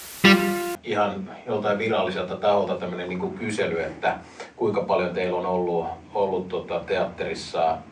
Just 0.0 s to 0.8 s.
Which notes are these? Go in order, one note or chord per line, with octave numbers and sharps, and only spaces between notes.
G3 F4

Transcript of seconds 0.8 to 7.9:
ihan joltain viralliselta taholta tämmöinen niin kysely, että kuinka paljon teillä on ollut, ollut tota, teatterissa